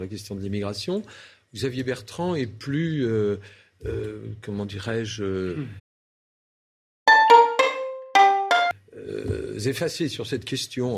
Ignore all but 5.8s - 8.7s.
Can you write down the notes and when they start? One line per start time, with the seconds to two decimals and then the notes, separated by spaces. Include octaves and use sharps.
7.08 A5
7.30 A#4
7.59 C5
8.15 G4
8.51 F5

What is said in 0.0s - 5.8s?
la question de l'immigration. Xavier Bertrand est plus euh, comment dirais-je, euh,